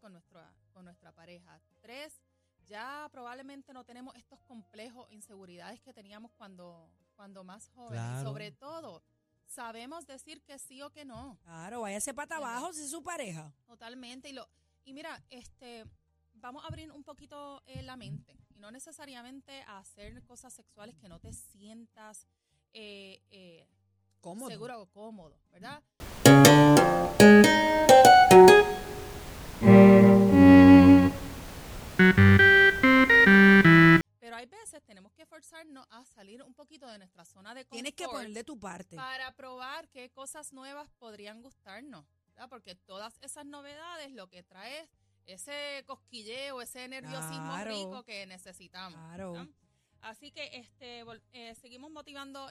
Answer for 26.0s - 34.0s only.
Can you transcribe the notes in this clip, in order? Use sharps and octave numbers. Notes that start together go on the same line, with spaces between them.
C#3
D3
F2
G#3
D#4
C4
F#5
F#3
G#4
A#2 G3
F#2 C#4
F#3
G2
G4
C4
A#4
G3
E3